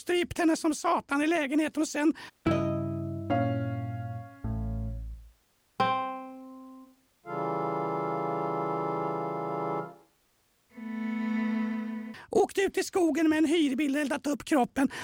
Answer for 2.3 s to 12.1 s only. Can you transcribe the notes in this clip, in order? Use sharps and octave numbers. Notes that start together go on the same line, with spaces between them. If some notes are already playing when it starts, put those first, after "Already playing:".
G2 C#3 E4 D#5
A#2 C#4 F5
A1 A2
C4
C#3 E3 G3 F4 A4 F5
A3 B3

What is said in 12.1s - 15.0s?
åkt ut i skogen med en hyrbil och eldat upp kroppen.